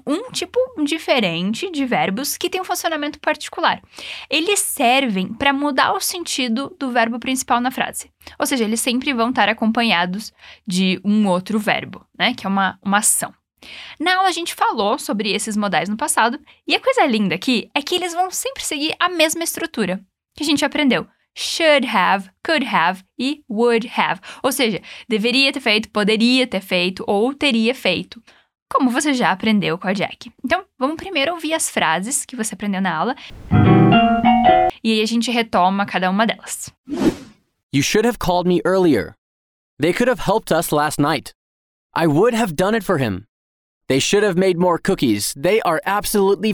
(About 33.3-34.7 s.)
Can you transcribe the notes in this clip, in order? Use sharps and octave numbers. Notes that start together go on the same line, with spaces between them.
E2 G#2 C3 D#3
B2 D#3 E3 G3 F#4
A3 A#3 F5
A#3 F#5 A5 A#5
F4 C5 C#5 E5 F#5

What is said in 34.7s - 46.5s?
e aí a gente retoma cada uma delas. You should have called me earlier. They could have helped us last night. I would have done it for him. They should have made more cookies. They are absolutely